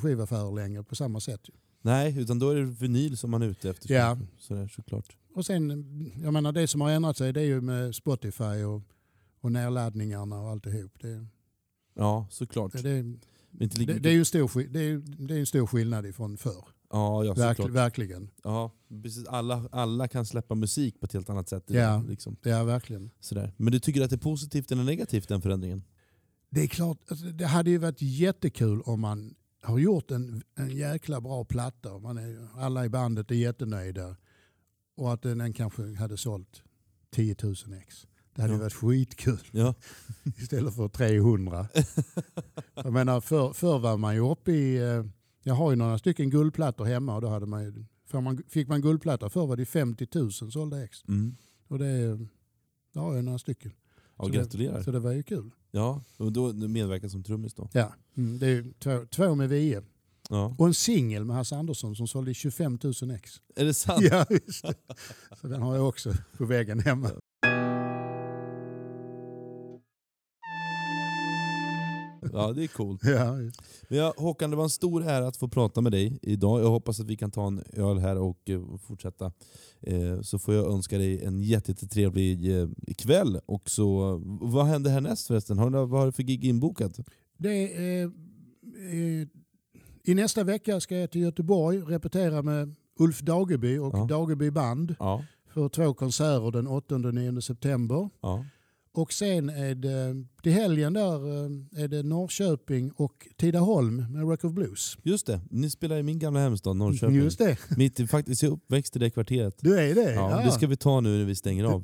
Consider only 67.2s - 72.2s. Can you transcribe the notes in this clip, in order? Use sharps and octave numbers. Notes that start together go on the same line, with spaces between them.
B2 E3 G4 G#6 D#7
E3 D4 A5